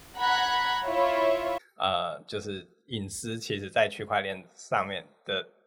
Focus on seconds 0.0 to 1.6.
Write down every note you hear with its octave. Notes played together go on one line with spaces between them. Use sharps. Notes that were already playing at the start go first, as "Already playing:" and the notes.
F#5 A#5 B5 F#6 G#6 B6
E4 F4 C#5 E5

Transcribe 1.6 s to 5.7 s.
呃就是隐私其实在区块链上面的